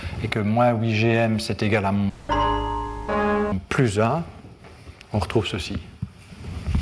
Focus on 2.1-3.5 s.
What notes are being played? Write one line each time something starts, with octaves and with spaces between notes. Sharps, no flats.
G#1 D4 G#4 D5 A#5 C6
D2 G#3 C#5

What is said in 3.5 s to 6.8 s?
plus 1, on retrouve ceci.